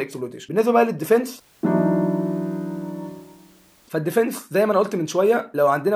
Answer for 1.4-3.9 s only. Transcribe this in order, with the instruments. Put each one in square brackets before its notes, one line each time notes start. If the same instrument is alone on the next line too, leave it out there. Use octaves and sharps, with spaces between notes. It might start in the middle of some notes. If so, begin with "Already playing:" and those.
[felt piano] E3 F#3 D4 D#4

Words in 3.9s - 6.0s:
فال defense زي ما أنا قلت من شوية لو عندنا